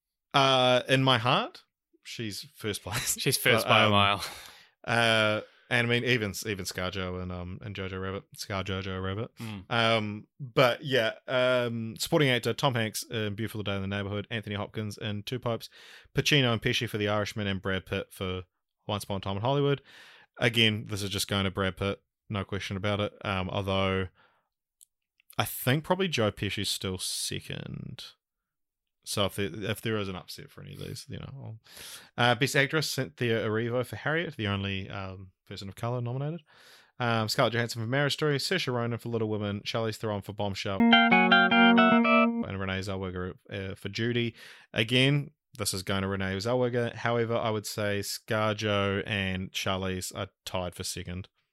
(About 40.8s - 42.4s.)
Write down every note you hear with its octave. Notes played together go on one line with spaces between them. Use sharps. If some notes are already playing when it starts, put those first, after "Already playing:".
Already playing: A#3
F5 G5
F#3 F#5 G#5
F5 G5
A#3 F5 G5
E5 F#5
A#3
D5 E5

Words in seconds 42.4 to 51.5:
and Renee Zellweger uh, for Judy. Again, this is going to Renee Zellweger. However, I would say ScarJo and Charlize are tied for second.